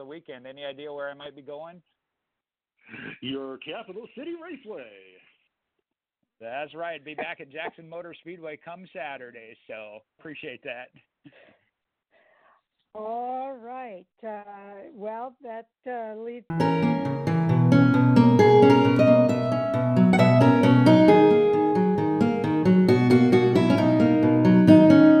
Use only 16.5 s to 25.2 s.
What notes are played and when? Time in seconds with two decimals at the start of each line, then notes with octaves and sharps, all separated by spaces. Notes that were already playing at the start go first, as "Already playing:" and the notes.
Already playing: E3
16.60 C#4 A#4
16.82 A#3
17.05 C#3
17.27 E3
17.49 B2
17.72 C#4
17.94 B2
18.16 A#3
18.39 B2 G#4
18.62 C#4
18.70 A#4
18.85 B2
18.99 D#5
19.07 A#3
19.28 B2 E5
19.52 C#4
19.74 B2
19.96 F#3
20.13 F#5
20.18 B2 E5
20.41 C#4 A#4
20.63 B2 C#4
20.86 F#3 D#4
21.08 D#3 G#4
21.30 A#3
21.53 D#3
21.75 F#3
21.98 D#3
22.21 A#3
22.44 D#3
22.65 F#3
22.88 B2 F#4
23.10 A#3 F#4
23.32 B2 F#4
23.55 F#3 E4
23.70 C#4
23.77 B2 D#4
24.00 A#3
24.23 B2
24.45 F#3
24.67 D#3 D#4
24.90 C#4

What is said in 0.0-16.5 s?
weekend. Any idea where I might be going? Your capital city raceway. That's right. Be back at Jackson Motor Speedway come Saturday. So appreciate that. All right. Uh, well, that uh, leads